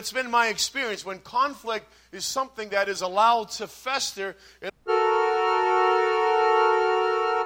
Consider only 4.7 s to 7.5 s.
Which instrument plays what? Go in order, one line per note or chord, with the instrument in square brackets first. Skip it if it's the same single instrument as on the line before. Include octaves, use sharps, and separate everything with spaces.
[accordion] F#4 A4 A#4 F6